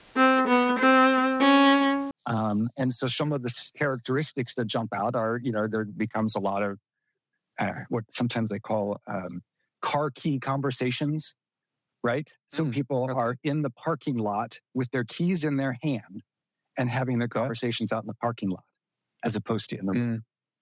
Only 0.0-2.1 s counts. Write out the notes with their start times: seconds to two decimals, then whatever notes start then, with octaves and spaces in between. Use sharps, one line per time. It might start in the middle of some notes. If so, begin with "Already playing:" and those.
0.17 C4
0.48 B3
0.79 C4
1.41 C#4